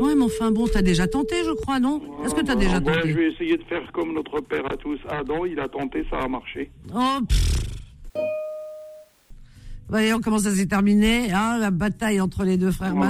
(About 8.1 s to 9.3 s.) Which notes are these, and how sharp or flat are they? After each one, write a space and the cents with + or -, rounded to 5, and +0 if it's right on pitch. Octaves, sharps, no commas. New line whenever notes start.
D#5 -15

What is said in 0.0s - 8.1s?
Ouais, mais enfin bon, t'as déjà tenté, je crois, non Est-ce que t'as Ah, déjà bah, tenté Je vais essayer de faire comme notre père à tous. Adam, il a tenté, ça a marché. Oh, pff.